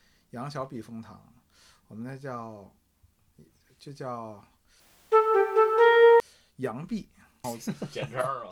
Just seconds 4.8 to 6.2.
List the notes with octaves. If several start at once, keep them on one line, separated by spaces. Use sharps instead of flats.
A4
G4
A4
A#4